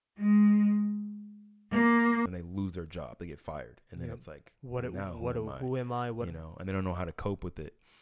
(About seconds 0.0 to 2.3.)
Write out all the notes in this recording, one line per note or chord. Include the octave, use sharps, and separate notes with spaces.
G#3
A#3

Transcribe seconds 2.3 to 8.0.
then they lose their job, they get fired, and then Yeah. it's like What now what who am I? who am I? What you know, and they don't know how to cope with it.